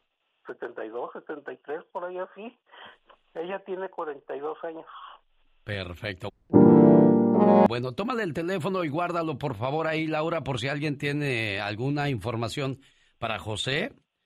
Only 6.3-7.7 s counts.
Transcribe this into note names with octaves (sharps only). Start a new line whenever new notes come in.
A#2 D3 E3 G3 A#3 D4
F#3 G#3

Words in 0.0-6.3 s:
72, 73 por ahí así. Ella tiene 42 años. Perfecto.